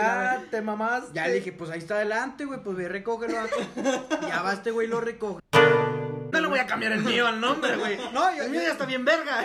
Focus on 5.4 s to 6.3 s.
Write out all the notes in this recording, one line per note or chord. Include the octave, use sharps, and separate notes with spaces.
B2 D3 A#3 B3 D4